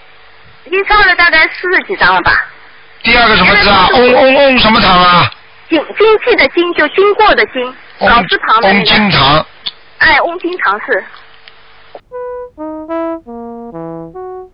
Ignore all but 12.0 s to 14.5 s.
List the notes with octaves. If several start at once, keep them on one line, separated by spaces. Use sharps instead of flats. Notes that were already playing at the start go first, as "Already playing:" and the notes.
B4
D#4
E4
A#3
E3
F#4